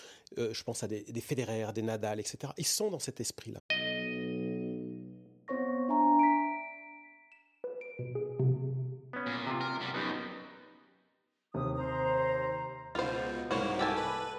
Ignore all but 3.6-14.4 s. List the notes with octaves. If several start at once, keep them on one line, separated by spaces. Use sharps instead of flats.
B1 D#5
B3 C4 C5 C#5 C#6 A#6
D4 E5 G#5 A#5
B6 D7
E7
B4
D7
B2
G#4
C3
B3 C#4
A#2
C3 F4
A#4
F#2 G3
F#2 B3 D#4 G4
D#2 C3 D#6
C5 A#5
C#2 B2 F4 C5
C2 G#2 A#3 F#4 C5 C#5
G4 A4 G#5
B4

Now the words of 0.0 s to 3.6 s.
euh, je pense à des, des Federer, des Nadal, etc., ils sont dans cet esprit-là.